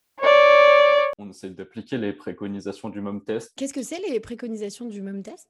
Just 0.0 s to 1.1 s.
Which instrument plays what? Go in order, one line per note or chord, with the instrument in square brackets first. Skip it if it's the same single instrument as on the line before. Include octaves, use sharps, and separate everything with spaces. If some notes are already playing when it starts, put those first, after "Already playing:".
[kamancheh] C#5 D5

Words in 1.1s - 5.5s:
On essaie d'appliquer les préconisations du MUM test. Qu'est-ce que c'est les préconisations du MUM test?